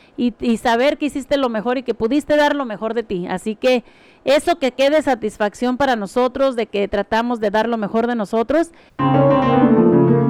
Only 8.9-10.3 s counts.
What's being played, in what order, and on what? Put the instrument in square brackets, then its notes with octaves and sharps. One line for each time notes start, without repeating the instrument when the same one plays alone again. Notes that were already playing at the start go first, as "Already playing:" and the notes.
[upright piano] C#3 [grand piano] C4
[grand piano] C#4 [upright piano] D4
[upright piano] C#3 [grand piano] C4
[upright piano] A#3 [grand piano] C4
[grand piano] B3
[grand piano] A3 [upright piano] D4
[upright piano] F3
C#3
A#3